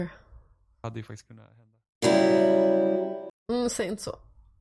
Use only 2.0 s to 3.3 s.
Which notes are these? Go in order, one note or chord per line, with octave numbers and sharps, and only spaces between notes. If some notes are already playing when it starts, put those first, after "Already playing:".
C#3 F#3 G3 E4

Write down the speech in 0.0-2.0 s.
Det hade ju faktiskt kunnat hända.